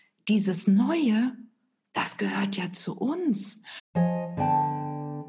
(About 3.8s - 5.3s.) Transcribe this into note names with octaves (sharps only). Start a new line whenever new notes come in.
F3 C#5 D#5 G#5
D3 B3 D5 G5 A5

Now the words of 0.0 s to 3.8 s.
dieses Neue das gehört ja zu uns.